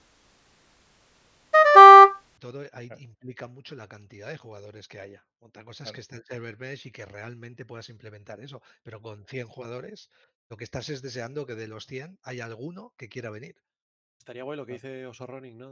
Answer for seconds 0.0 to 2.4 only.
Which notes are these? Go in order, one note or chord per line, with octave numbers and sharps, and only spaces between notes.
D#5
D5
G4